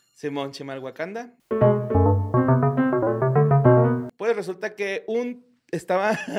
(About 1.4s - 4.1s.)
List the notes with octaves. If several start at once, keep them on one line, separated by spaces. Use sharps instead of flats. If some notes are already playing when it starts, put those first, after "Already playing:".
A3
B2 G#3
F#2 A3
G2
B2
C4
C3 B3
C#3
C4
B2
A2
A#2 A3
C3
D3 A3
C#3
B2 C4
A#3
B3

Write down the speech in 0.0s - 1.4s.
Simón, Chimalhuacanda.